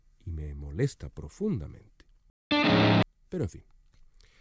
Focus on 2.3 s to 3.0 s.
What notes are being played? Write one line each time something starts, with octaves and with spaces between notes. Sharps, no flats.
D4
A2 F3 G#3 C#4 D#4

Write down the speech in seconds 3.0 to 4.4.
Pero en fin,